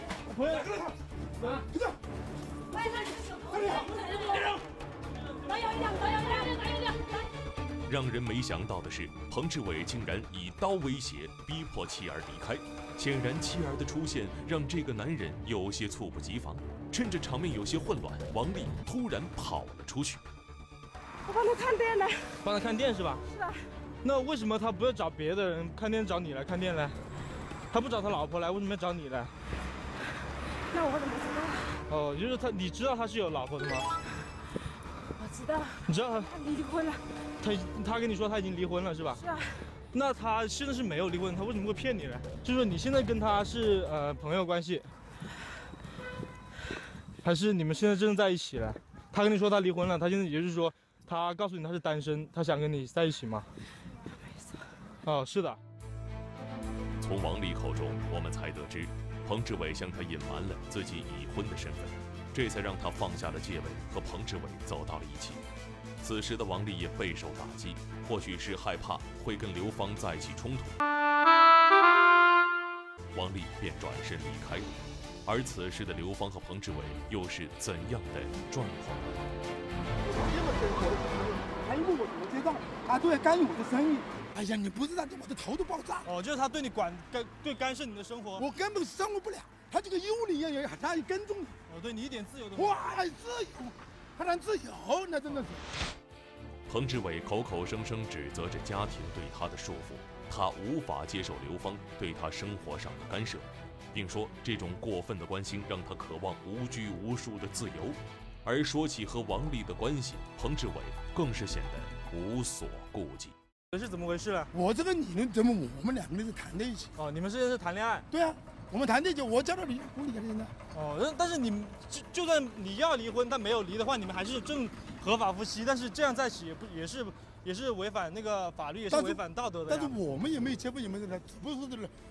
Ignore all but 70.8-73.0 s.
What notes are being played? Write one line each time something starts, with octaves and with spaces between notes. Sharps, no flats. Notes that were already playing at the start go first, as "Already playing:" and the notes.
Already playing: D4
E4
G4
F4